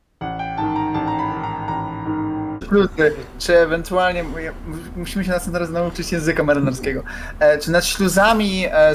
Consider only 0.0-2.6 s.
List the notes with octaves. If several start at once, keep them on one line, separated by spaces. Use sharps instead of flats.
A1 F#5
G5
G#2 D#3 A5
A#5
A1 A5
A#5
B5
G#2 D#3
A#5
A1 A#5
G#2 D#3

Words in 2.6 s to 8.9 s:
Śluzy. Czy ewentualnie, musimy się następnym razem nauczyć języka marynarskiego. E, czy nad śluzami e,